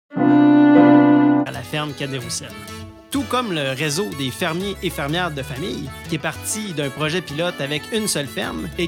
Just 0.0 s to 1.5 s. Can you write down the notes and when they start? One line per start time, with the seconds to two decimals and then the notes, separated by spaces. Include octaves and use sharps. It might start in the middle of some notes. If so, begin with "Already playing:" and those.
0.16 C3 G3 B3 D4 F4 B4
0.75 C3 G3 B3 F4 B4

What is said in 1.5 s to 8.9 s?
à la ferme Cadet-Roussel. Tout comme le réseau des fermiers et fermières de famille, qui est parti d'un projet pilote avec une seule ferme et